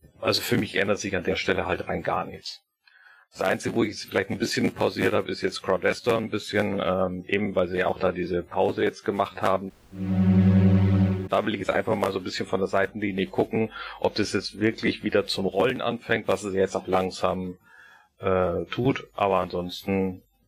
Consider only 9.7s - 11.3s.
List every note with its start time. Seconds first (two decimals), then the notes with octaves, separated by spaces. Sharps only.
9.89 G2 F#3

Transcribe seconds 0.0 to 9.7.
also für mich ändert sich an der Stelle halt rein gar nichts. Das Einzige, wo ich es vielleicht ein bisschen pausiert habe, ist jetzt Crowdester ein bisschen, ähm, eben weil sie ja auch da diese Pause jetzt gemacht haben.